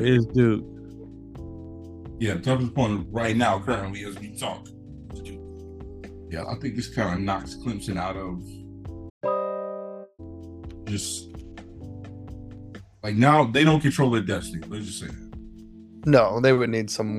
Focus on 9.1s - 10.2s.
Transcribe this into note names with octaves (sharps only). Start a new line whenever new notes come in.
G3 C5 D5 D#5 B5 D#6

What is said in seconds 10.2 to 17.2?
just like now they don't control their destiny. Let's just say that. No, they would need some